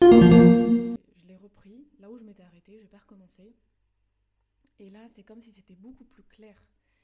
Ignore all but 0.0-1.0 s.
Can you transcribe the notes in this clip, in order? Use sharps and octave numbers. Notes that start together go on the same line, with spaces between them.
F4
A#3
F3
A#3